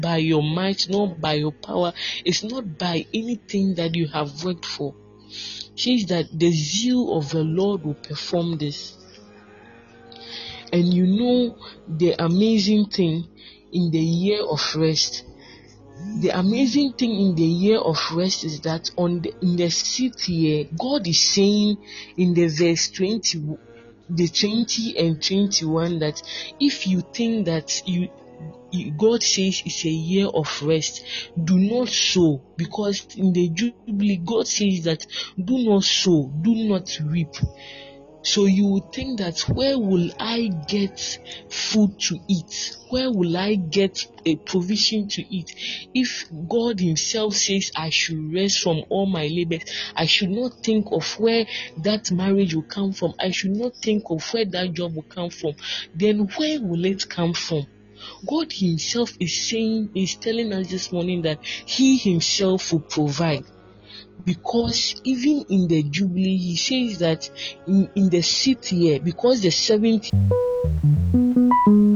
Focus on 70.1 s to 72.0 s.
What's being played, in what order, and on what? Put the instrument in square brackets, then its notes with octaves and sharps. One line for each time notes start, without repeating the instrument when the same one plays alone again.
[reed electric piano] G2
B4
D#2
D3
F2
B3
B3
B5
G#3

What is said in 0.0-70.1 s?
by your might, not by your power. It's not by anything that you have worked for. Says that the zeal of the Lord will perform this. And you know the amazing thing in the year of rest the amazing thing in the year of rest is that on the, in the sixth year, God is saying in the verse 20, the 20 and 21 that if you think that you God says it's a year of rest. Do not sow because in the Jubilee, God says that do not sow, do not reap. So you would think that where will I get food to eat? Where will I get a provision to eat? If God Himself says I should rest from all my labors, I should not think of where that marriage will come from. I should not think of where that job will come from. Then where will it come from? God Himself is saying, is telling us this morning that He Himself will provide because even in the Jubilee, he says that in, in the sixth year, because the seventh